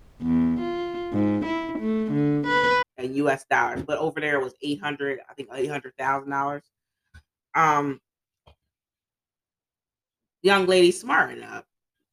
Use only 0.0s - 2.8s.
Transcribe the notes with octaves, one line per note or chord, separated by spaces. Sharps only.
E2
F4
G#2
E4
A3
D3
B4